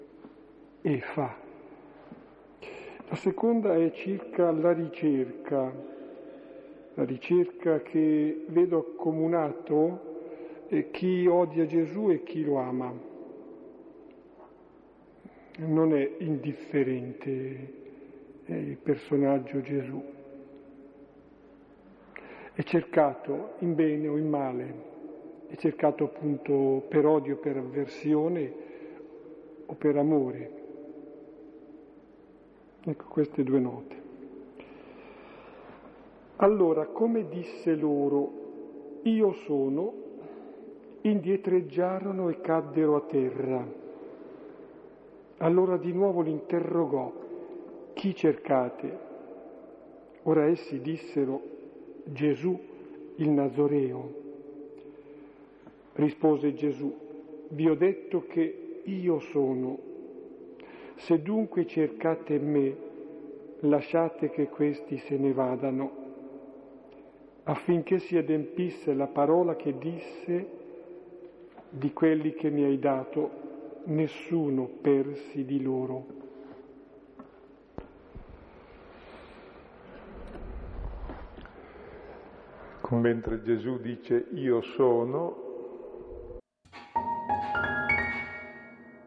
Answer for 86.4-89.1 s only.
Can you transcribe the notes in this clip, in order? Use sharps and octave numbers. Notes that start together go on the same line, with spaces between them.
A#5
G#5
F6
G#6
C#7
A#6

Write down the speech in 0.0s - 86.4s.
e fa. La seconda è circa la ricerca, la ricerca che vedo accomunato chi odia Gesù e chi lo ama. Non è indifferente il personaggio Gesù. È cercato in bene o in male, è cercato appunto per odio, per avversione o per amore. Ecco queste due note. Allora, come disse loro, io sono, indietreggiarono e caddero a terra. Allora di nuovo li interrogò, chi cercate? Ora essi dissero Gesù il Nazoreo. Rispose Gesù, vi ho detto che io sono. Se dunque cercate me, lasciate che questi se ne vadano, affinché si adempisse la parola che disse di quelli che mi hai dato, nessuno persi di loro. Mentre Gesù dice io sono,